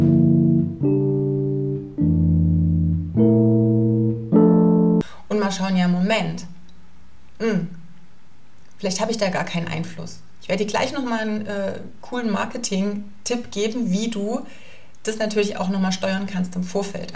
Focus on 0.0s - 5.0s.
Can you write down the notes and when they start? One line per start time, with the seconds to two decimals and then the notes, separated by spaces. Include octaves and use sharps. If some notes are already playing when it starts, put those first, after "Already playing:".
Already playing: G2 D3 F3 A#3 E4
0.81 C#3 G3 D4 G4
1.98 F2 E3 A3 D4
3.15 A#2 A3 E4 A#4
4.32 F3 A3 D4 A4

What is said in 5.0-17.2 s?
und mal schauen, ja, Moment, hm, vielleicht habe ich da gar keinen Einfluss. Ich werde dir gleich nochmal einen äh, coolen Marketing-Tipp geben, wie du das natürlich auch nochmal steuern kannst im Vorfeld.